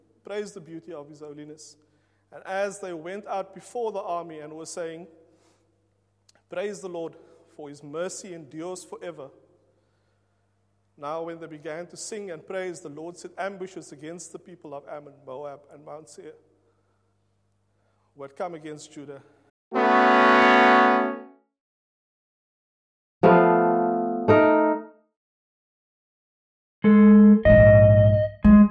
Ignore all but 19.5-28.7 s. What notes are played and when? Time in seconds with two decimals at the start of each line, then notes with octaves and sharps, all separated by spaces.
19.74 A3 B3 C#4 F#4
23.23 F3 A3 B3 F5
24.28 A3 D#4 A#4
26.84 G#3 A4
27.45 A#1 G#2 D#5
28.44 G3 G#3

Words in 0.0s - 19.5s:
praise the beauty of his holiness. And as they went out before the army and were saying, Praise the Lord, for his mercy endures forever. Now, when they began to sing and praise, the Lord set ambushes against the people of Ammon, Moab, and Mount Seir who had come against Judah,